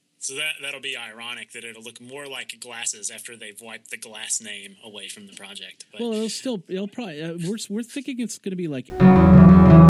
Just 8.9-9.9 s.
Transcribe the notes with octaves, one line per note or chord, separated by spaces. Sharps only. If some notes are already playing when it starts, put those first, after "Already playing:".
Already playing: F#4
C#3 F#3 B3
E2
C#3 E3
E2
C#3 E3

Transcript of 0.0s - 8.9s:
So that that'll be ironic that it'll look more like glasses after they've wiped the glass name away from the project. But, well, it'll still it'll probably uh, we're we're thinking it's going to be like